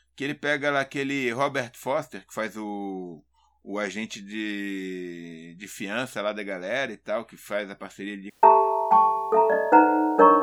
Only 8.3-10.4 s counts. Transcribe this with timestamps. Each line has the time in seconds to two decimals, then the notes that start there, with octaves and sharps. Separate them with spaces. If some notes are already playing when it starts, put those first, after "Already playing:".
8.43 G4 A4 E5 A5 A#5
8.91 G5 A5 C#6
9.32 A4 E5 A#5
9.50 D5 D#5
9.72 D#4 B4 C5 F#5 A#5
10.18 D4 A#4 C#5 D#5 A#5 C#6